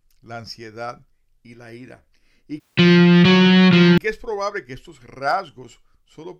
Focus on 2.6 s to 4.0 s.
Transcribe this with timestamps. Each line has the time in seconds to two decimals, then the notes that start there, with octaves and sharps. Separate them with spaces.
2.79 F3
3.25 F#3
3.73 F3